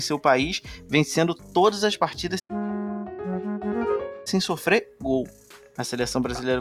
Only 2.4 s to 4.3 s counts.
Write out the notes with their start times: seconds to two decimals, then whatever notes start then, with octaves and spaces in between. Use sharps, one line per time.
2.50 G#3 F4
2.69 F#4
2.87 F4
3.06 F#4
3.19 G#4
3.24 F#3
3.33 F#4
3.43 G#3
3.62 G#3 F#4
3.71 A#3 G#4
3.81 A#4
3.86 G#4
3.90 C5
3.99 C#5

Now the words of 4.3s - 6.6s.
sem sofrer gol. A seleção brasileira